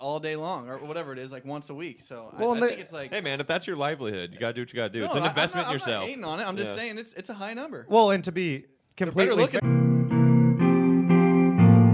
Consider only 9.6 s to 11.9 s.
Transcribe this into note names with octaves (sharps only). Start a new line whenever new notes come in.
C3 E3 A#3
C3 E3 A#3
F3 C4 G4
F3 C4 G4
A2 F3 A#3